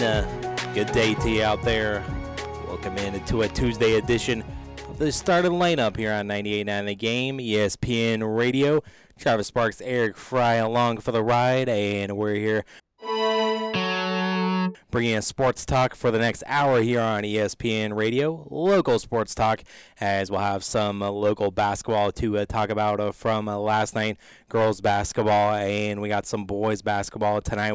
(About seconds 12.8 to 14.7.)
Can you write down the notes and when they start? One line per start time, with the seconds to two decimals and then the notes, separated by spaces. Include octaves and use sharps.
13.05 A3 B5
13.75 F#3 A4